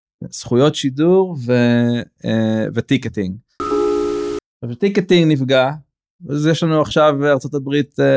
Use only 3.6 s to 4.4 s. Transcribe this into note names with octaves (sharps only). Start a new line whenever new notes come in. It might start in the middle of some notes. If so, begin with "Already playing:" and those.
Already playing: D4 F4 G#4 D#6 E6
D4 F4 G#4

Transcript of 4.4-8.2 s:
עכשיו ticketing נפגע, אז יש לנו עכשיו בארצות הברית